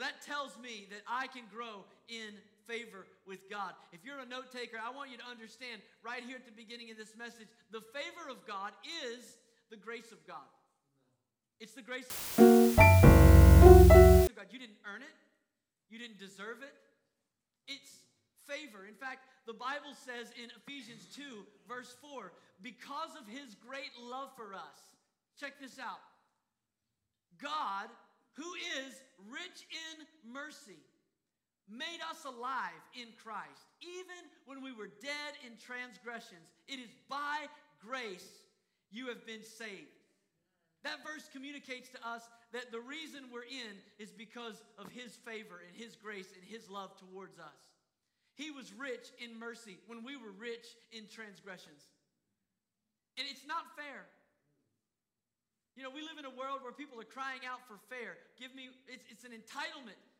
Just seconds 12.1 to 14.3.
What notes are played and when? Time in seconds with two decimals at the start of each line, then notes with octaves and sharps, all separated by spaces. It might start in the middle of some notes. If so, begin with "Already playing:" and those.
12.38 A#3 F#4
12.78 F#2 E5 A5 D7
13.03 F#1 C2 F2
13.62 F4 F#4
13.90 F#4 E5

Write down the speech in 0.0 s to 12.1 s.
that tells me that I can grow in favor with God. If you're a note taker, I want you to understand right here at the beginning of this message the favor of God is the grace of God. It's the grace